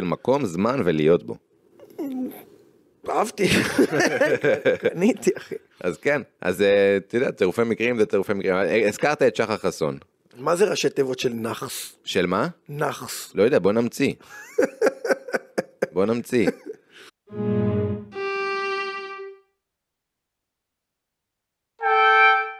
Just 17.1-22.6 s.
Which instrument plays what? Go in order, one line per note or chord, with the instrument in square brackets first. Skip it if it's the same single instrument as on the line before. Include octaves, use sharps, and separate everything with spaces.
[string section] G2 A#2 G#3
[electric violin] G4
[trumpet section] A4 G5